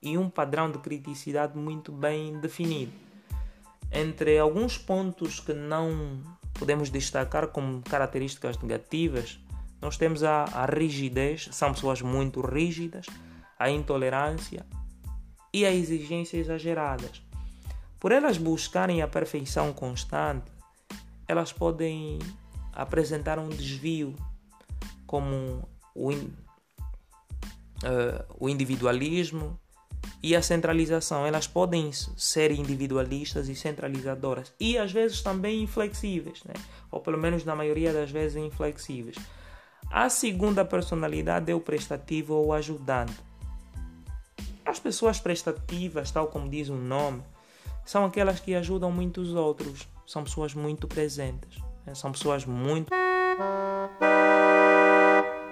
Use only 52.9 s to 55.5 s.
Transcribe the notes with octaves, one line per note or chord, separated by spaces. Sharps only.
F#4
G3
G3 D#4 G4 B4